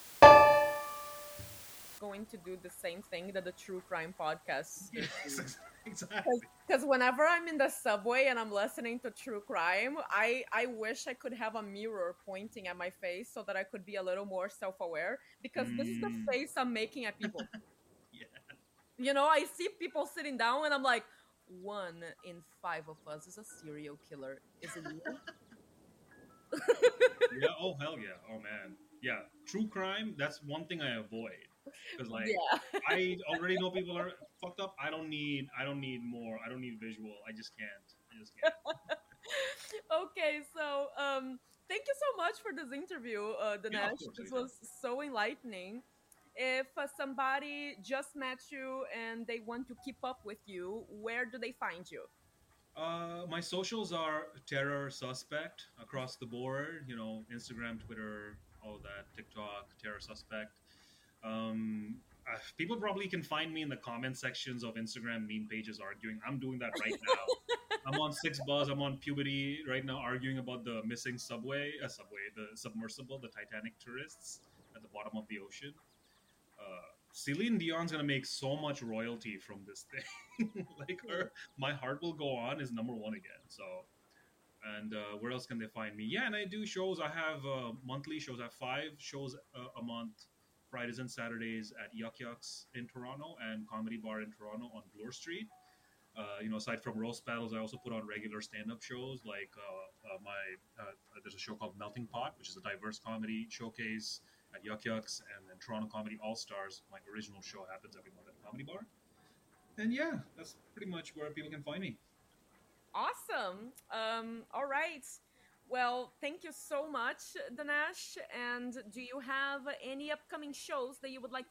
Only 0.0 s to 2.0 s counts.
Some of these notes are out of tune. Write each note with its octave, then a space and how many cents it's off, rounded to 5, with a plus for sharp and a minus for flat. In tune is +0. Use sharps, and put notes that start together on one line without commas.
D5 +0 A5 -25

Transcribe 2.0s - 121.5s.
going to do the same thing that the true crime podcasts do. exactly. Because whenever I'm in the subway and I'm listening to true crime, I, I wish I could have a mirror pointing at my face so that I could be a little more self aware. Because this is the Mm. face I'm making at people. Yeah. you know, I see people sitting down and I'm like, one in five of us is a serial killer. Is it you? yeah. Oh hell yeah. Oh man. Yeah. True crime. That's one thing I avoid because like yeah. I already know people are fucked up. I don't need. I don't need more. I don't need visual. I just can't. I just can't. okay, so um, thank you so much for this interview, uh, Danish. Yeah, course, this anytime. was so enlightening. If uh, somebody just met you and they want to keep up with you, where do they find you? Uh, my socials are terror suspect across the board. You know, Instagram, Twitter, all that, TikTok, terror suspect. Um, uh, people probably can find me in the comment sections of Instagram meme pages arguing. I'm doing that right now. I'm on 6ixbuzz. I'm on Pubity right now, arguing about the missing subway, uh, subway, the submersible, the Titanic tourists at the bottom of the ocean. Uh, Celine Dion's gonna make so much royalty from this thing. like her, my heart will go on is number one again. So, and uh, where else can they find me? Yeah, and I do shows. I have uh, monthly shows. I have five shows uh, a month, Fridays and Saturdays at Yuk Yuks in Toronto and Comedy Bar in Toronto on Bloor Street. Uh, you know, aside from roast battles, I also put on regular stand-up shows. Like uh, uh, my, there's a show called Melting Pot, which is a diverse comedy showcase at Yuk Yuks, and then Toronto Comedy All Stars. My original show happens every month at the comedy bar. And yeah, that's pretty much where people can find me. Awesome. Um, all right. Well, thank you so much, Danish. And do you have any upcoming shows that you would like